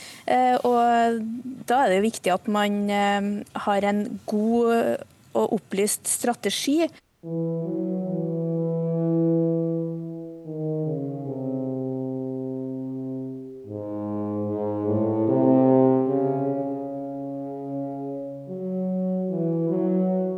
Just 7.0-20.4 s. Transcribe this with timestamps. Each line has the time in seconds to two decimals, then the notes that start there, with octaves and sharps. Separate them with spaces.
7.24 E3
7.64 F#3
8.04 E3
10.46 D#3
10.86 C#3
11.26 C3
13.67 G#2
14.47 G#2
14.87 A2
15.28 C3
16.08 C#3
16.48 C#3
18.49 F#3
19.30 E3
19.70 F#3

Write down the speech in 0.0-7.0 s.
Eh, og da er det jo viktig at man har en god og opplyst strategi